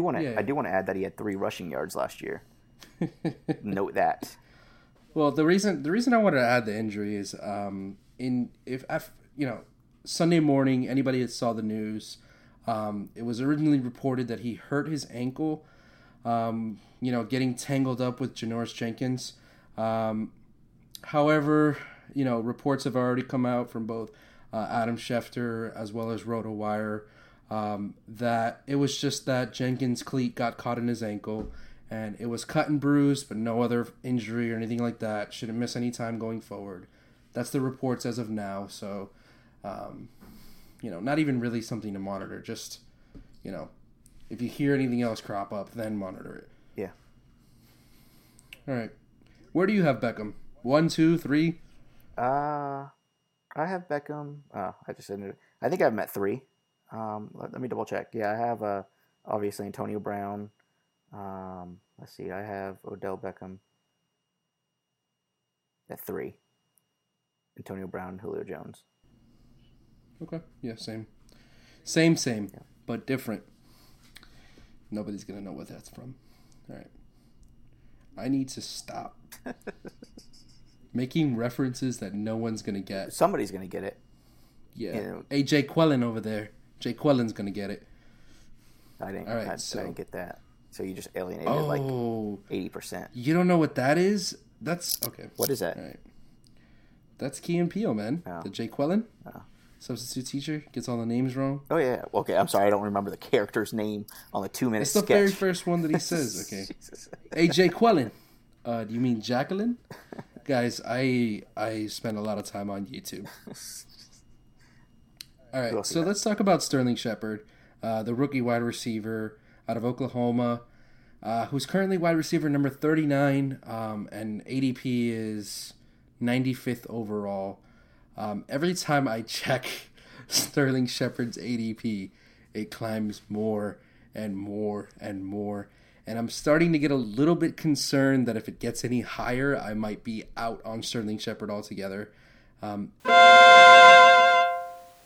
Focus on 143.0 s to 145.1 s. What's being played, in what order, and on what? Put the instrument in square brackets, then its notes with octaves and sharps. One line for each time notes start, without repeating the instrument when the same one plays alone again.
[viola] C5 F5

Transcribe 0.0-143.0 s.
want to Yeah. I do want to add that he had three rushing yards last year. Note that. Well, the reason the reason I wanted to add the injury is um, in if you know Sunday morning, anybody that saw the news, um, it was originally reported that he hurt his ankle. Um, you know, getting tangled up with Janoris Jenkins. Um, however, you know, reports have already come out from both uh, Adam Schefter as well as RotoWire um, that it was just that Jenkins' cleat got caught in his ankle and it was cut and bruised, but no other injury or anything like that. Shouldn't miss any time going forward. That's the reports as of now. So, um, you know, not even really something to monitor. Just, you know, if you hear anything else crop up, then monitor it. Yeah. All right. Where do you have Beckham? One, two, three. Uh, I have Beckham. Uh, I just ended. I think I have him at three. Um, let, let me double check. Yeah, I have uh, obviously Antonio Brown. Um, let's see. I have Odell Beckham at three. Antonio Brown, Julio Jones. Okay. Yeah, same. Same, same, but different. Nobody's going to know what that's from. All right. I need to stop making references that no one's going to get. Somebody's gonna get it. Yeah. Yeah. Hey, Jay Quellen over there. Jay Quellen's going to get it. I didn't. All right, I, so- I didn't get that. So you just alienated like eighty percent. you don't know what that is? That's okay. What is that? All right. That's Key and Peele, man. Oh. The Jay Quellen. Substitute teacher gets all the names wrong. Oh yeah. Okay. I'm sorry. I don't remember the character's name on the two minute It's the sketch. very first one that he says. Okay. Hey, Jay Quellen. Uh, do you mean Jacqueline? Guys, I I spend a lot of time on YouTube. All right, so got? let's talk about Sterling Shepard, uh, the rookie wide receiver out of Oklahoma, uh, who's currently wide receiver number 39, um, and ADP is 95th overall. Um, every time I check Sterling Shepard's ADP, it climbs more and more and more. And I'm starting to get a little bit concerned that if it gets any higher, I might be out on Sterling Shepard altogether. Um,